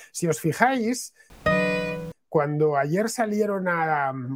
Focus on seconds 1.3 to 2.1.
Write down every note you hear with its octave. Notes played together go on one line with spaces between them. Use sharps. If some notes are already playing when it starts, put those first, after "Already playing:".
D3 E3 F#3 B4 D#5